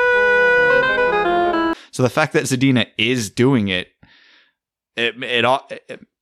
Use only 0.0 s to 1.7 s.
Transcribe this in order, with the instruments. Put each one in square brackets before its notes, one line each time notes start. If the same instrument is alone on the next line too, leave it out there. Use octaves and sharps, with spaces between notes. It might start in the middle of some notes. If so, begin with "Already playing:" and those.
Already playing: [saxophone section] B4
G#3
F3
D2
C3 C5
G#3 C5
B4
F3 G#4
A2 F4
G#3
E4